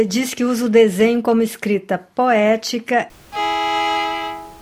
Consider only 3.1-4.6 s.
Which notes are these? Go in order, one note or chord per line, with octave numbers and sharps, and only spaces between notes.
E4 G#4